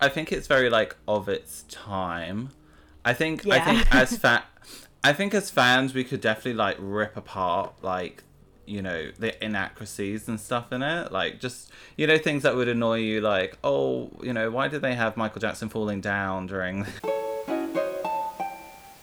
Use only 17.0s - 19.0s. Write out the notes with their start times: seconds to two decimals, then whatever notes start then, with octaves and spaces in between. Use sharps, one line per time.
17.04 A4 C#5
17.48 C#4 E4 F#4 D#5
17.75 F#4 C5 C#5 D#5
18.04 A5
18.40 G5